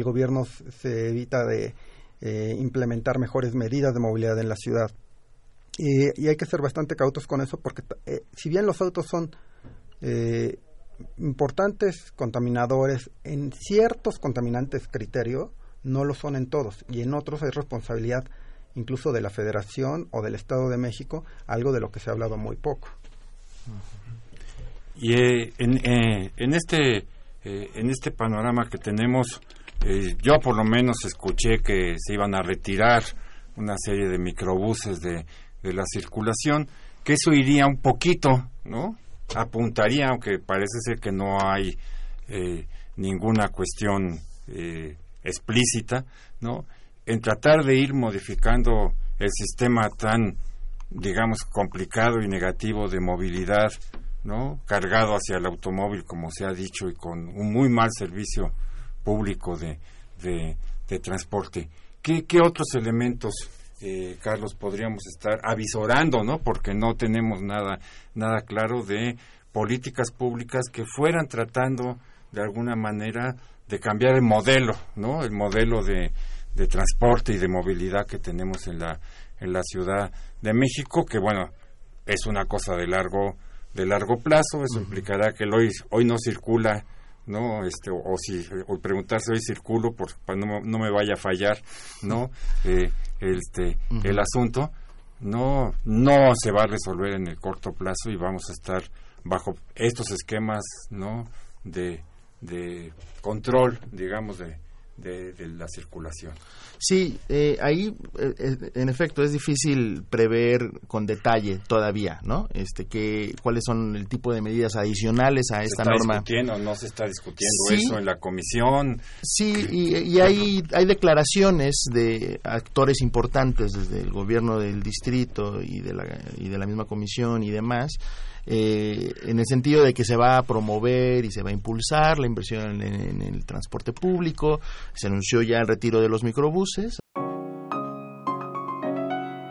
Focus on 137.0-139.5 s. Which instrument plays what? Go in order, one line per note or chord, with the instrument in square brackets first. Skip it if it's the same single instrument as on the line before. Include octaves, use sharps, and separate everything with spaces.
[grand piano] D#3 F#3 C#4 C#6
C#3 G#3 C#4 D#6
C#3 F#3 C#4 C6
D#6
C#6
C6
C#3 F#3 C#4 D#5
E5
F#5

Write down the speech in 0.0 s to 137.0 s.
gobierno se evita de eh, implementar mejores medidas de movilidad en la ciudad. Y, hay que ser bastante cautos con eso porque eh, si bien los autos son eh, importantes contaminadores, en ciertos contaminantes criterio no lo son en todos y en otros hay responsabilidad incluso de la Federación o del Estado de México, algo de lo que se ha hablado muy poco. Y en, en, este en este panorama que tenemos eh, yo por lo menos escuché que se iban a retirar una serie de microbuses de, la circulación, que eso iría un poquito, ¿no? Apuntaría, aunque parece ser que no hay eh, ninguna cuestión eh, explícita, ¿no? En tratar de ir modificando el sistema tan, digamos, complicado y negativo de movilidad, ¿no? Cargado hacia el automóvil, como se ha dicho, y con un muy mal servicio público de, de, transporte. ¿Qué, ¿Qué, otros elementos, eh, Carlos, podríamos estar avisorando, ¿no? Porque no tenemos nada, nada claro de políticas públicas que fueran tratando de alguna manera de cambiar el modelo, ¿no? El modelo de, de transporte y de movilidad que tenemos en la, en la Ciudad de México, que bueno, es una cosa de largo, de largo plazo, eso implicará que hoy, hoy no circula no este o, si o preguntarse hoy circulo por para no, no me vaya a fallar no eh, este el asunto no no se va a resolver en el corto plazo y vamos a estar bajo estos esquemas no de de control digamos de de, la circulación. Sí, eh, ahí eh, eh, en efecto es difícil prever con detalle todavía, ¿no? Este, que, cuáles son el tipo de medidas adicionales a esta norma. Discutiendo, no se está discutiendo eso en la comisión. Sí, y, hay, hay declaraciones de actores importantes desde el gobierno del distrito y de la, y de la misma comisión y demás eh, en el sentido de que se va a promover y se va a impulsar la inversión en, el transporte público. Se anunció ya el retiro de los microbuses.